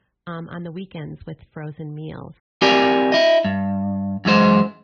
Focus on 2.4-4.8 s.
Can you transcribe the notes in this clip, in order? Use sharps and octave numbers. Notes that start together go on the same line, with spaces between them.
C4 E4 G4 A#4 D5 G#5
E4 D#5
G2
F#2 E3 G#3 C5